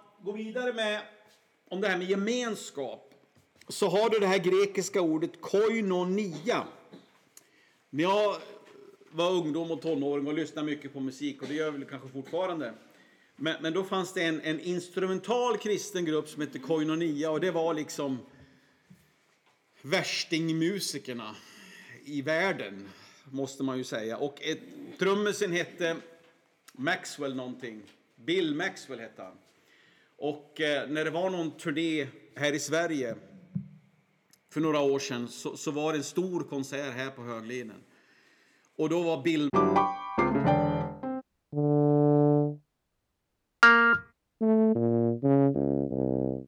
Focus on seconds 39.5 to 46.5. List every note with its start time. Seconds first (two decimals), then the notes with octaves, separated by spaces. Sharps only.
39.53 G1 F#3 G3 D4 E4 D6
39.76 G5 B5 C#6 D6
40.18 C#2 C4 F4 D6 C7
40.31 C#3 A3
40.44 E1 D3 D5 G5
41.03 C4
41.54 D3
43.63 A#3 F6
44.41 A3
44.75 A#2
45.23 C#3
45.54 C#2
45.91 C2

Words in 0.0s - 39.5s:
går vidare med om det här med gemenskap så har du det här grekiska ordet koinonia. När jag var ungdom och tonåring och lyssnade mycket på musik och det gör jag väl kanske fortfarande. Men, men då fanns det en, en instrumental kristen grupp som hette Koinonia och det var liksom värstingmusikerna i världen, måste man ju säga. Och ett, trummisen hette Maxwell någonting. Bill Maxwell hette han. Och eh, när det var någon turné här i Sverige för några år sedan så, så var det en stor konsert här på Höglinen. Och då var Bill